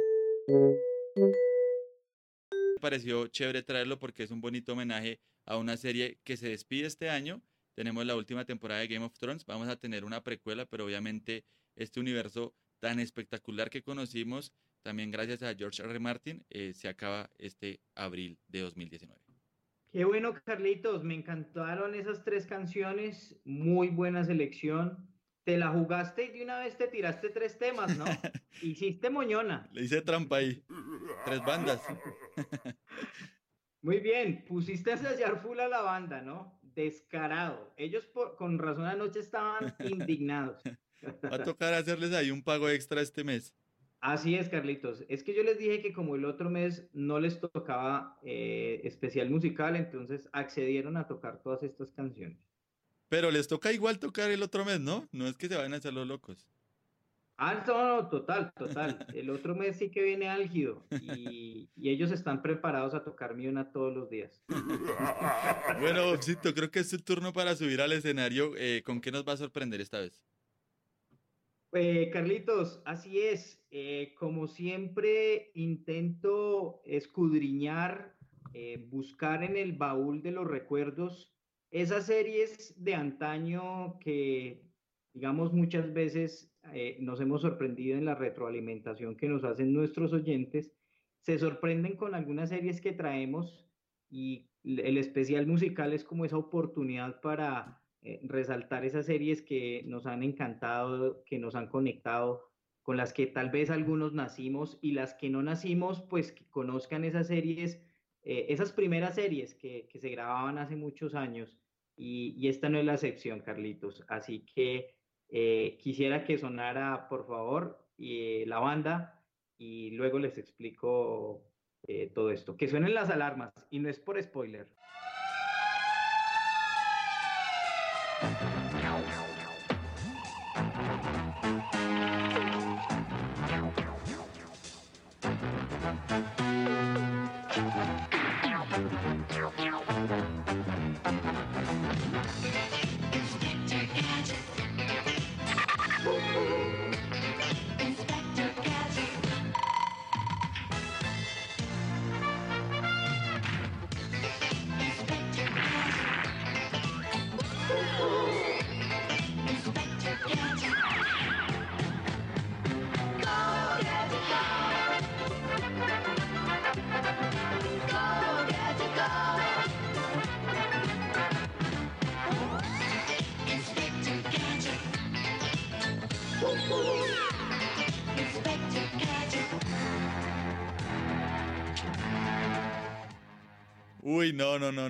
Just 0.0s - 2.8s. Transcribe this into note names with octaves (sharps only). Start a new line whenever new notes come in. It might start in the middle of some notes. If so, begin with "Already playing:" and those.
Already playing: A4
C#3 B4
G3 B4
B4
G4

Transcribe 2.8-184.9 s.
pareció chévere traerlo porque es un bonito homenaje a una serie que se despide este año. Tenemos la última temporada de Game of Thrones, vamos a tener una precuela, pero obviamente este universo tan espectacular que conocimos, también gracias a George R. Martin, eh, se acaba este abril de 2019. Qué bueno, Carlitos, me encantaron esas tres canciones, muy buena selección te la jugaste y de una vez te tiraste tres temas, ¿no? Hiciste moñona. Le hice trampa ahí. Tres bandas. Muy bien, pusiste a sellar full a la banda, ¿no? Descarado. Ellos por, con razón anoche estaban indignados. Va a tocar hacerles ahí un pago extra este mes. Así es, Carlitos. Es que yo les dije que como el otro mes no les tocaba eh, especial musical, entonces accedieron a tocar todas estas canciones. Pero les toca igual tocar el otro mes, ¿no? No es que se vayan a hacer los locos. Ah, no, no, total, total. El otro mes sí que viene álgido y, y ellos están preparados a tocar Miona todos los días. bueno, Bobcito, creo que es el turno para subir al escenario. Eh, ¿Con qué nos va a sorprender esta vez? Eh, Carlitos, así es. Eh, como siempre, intento escudriñar, eh, buscar en el baúl de los recuerdos esas series de antaño que, digamos, muchas veces eh, nos hemos sorprendido en la retroalimentación que nos hacen nuestros oyentes, se sorprenden con algunas series que traemos y el especial musical es como esa oportunidad para eh, resaltar esas series que nos han encantado, que nos han conectado, con las que tal vez algunos nacimos y las que no nacimos, pues que conozcan esas series, eh, esas primeras series que, que se grababan hace muchos años y, esta no es la excepción, Carlitos. Así que eh, quisiera que sonara, por favor, eh, la banda y luego les explico eh, todo esto. Que suenen las alarmas y no es por spoiler. No,